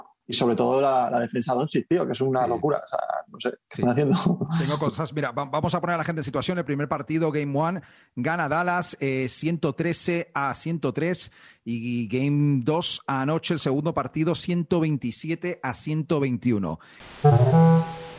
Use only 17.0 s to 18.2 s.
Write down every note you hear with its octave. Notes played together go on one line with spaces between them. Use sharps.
D3
A#2
B2
C3
E3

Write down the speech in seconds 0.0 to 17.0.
Sobre todo la, defensa de Doncic, tío, que es una locura. O sea, no sé, ¿qué están haciendo? Tengo cosas. Mira, vamos a poner a la gente en situación. El primer partido, Game One, gana Dallas 113 eh, a 103 y Game 2 anoche, el segundo partido, 127 a 121.